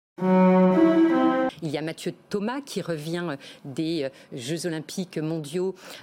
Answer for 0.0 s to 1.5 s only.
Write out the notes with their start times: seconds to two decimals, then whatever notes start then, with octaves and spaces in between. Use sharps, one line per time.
0.21 F#3
0.73 E4
1.13 C4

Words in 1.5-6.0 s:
Il y a Mathieu Thomas, qui revient euh, des euh, Jeux olympiques mondiaux